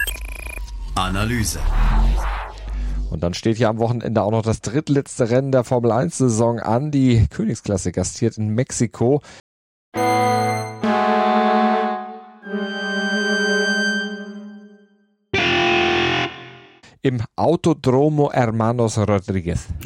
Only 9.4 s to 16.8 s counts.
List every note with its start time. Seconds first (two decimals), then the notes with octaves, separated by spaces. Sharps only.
9.95 A2 B3 C7
10.83 G#3 A3 F#4
12.45 G3 G#3 G6
15.34 F4 G4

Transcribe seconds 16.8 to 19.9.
im Autodromo Hermanos Rodriguez.